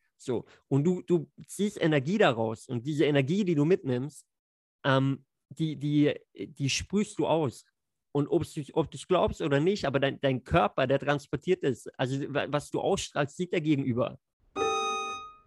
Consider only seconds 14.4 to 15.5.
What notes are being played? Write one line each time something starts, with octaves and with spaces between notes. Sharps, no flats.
G4 A4 D#6